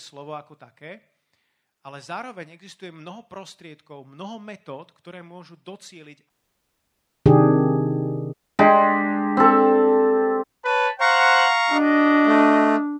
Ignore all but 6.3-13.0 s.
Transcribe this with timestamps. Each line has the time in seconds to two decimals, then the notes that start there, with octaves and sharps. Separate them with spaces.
7.26 C3 D#3 D4 G4 G#4
8.59 G#3 D4 G4
9.37 C4 A4
10.65 B4 C#5 A5
11.00 C5 F5 F#5 A#5 C#6
11.71 D4 F#4 D#5
12.26 A3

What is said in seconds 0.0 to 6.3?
slovo ako také, ale zároveň existuje mnoho prostriedkov, mnoho metód, ktoré môžu docieliť,